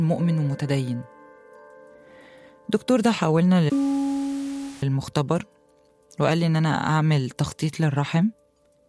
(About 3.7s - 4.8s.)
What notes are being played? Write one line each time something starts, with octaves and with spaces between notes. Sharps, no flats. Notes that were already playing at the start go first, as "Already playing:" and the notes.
C#4